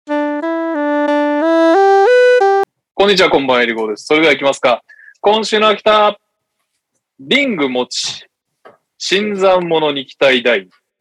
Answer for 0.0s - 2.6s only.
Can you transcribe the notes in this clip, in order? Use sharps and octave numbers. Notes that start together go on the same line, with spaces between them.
D4
E4
D4
D4
E4
G4
B4
G4